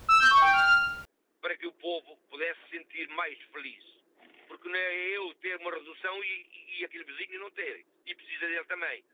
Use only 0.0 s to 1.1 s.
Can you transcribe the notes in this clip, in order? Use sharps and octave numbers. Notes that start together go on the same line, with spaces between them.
E6
G6
C#6
G5
F6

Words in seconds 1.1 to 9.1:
para que o povo pudesse se sentir mais feliz. Porque não é eu ter uma redução e, e aquele vizinho não ter. E precisa dele também.